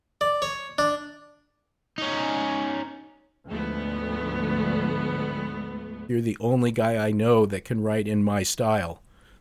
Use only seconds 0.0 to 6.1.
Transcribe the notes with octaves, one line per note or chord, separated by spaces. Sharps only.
D5
C#5
D4
C#4 D#4
D2 G#2 F3 A3 B3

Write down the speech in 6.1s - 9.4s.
You're the only guy I know that can write in my style.